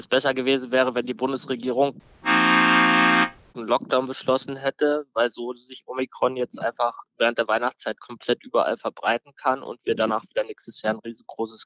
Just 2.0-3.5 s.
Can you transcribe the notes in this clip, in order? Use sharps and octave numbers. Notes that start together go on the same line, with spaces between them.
F3 A#3 C4 D#4 F#4